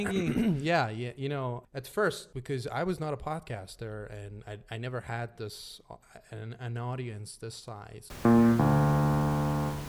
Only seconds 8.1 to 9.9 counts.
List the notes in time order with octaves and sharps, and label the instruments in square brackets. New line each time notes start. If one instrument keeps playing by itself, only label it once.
[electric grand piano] A#2
D2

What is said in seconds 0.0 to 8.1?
Yeah, yeah. You know, at first, because I was not a podcaster and I, I never had this uh, an, an audience this size.